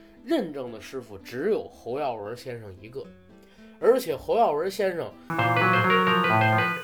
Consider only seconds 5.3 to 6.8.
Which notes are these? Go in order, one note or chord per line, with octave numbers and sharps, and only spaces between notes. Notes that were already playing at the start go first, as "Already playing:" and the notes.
Already playing: E3
A#2 C5
F#3 B4
C5
F#3
A#4
F3 A#4
B4
A2
C5
F3
B4